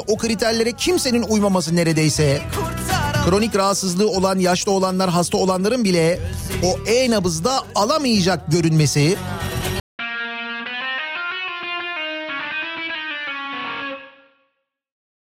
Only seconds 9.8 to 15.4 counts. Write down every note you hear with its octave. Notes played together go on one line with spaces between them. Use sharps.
A#3
B3
C4
D#4
F4
F#4
F4
F4
F4
D#4
C#4
D4
D#4
E4
E4
E4
D#4
D4
C#4
B3
A#3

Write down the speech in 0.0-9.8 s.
O kriterlere kimsenin uymaması neredeyse. Kronik rahatsızlığı olan yaşlı olanlar hasta olanların bile o e-nabızda alamayacak görünmesi